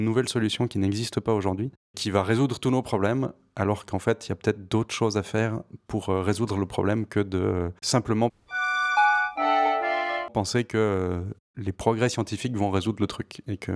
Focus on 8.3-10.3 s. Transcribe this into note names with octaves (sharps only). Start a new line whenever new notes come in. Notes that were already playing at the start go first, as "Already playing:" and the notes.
F#5 D6
F#5 G#5
D4 A4 E5 F#5 G5
F4 D5 E5 C6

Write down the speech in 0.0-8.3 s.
nouvelle solution qui n'existe pas aujourd'hui, qui va résoudre tous nos problèmes, alors qu'en fait, il y a peut-être d'autres choses à faire pour euh, résoudre le problème que de simplement